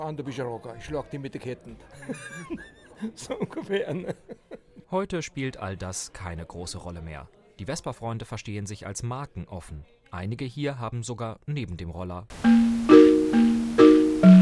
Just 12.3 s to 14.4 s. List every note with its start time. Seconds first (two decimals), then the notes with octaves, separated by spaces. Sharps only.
12.44 A#3
12.89 D#4 F#4 A#4
13.33 A#3
13.78 D#4 F#4 A#4
14.23 F#3